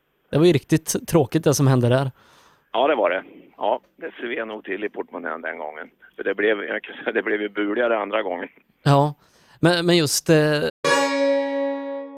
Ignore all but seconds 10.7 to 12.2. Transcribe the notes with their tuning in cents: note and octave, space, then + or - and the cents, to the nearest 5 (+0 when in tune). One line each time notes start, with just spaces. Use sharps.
C#4 +0 A#4 +25 C#5 +10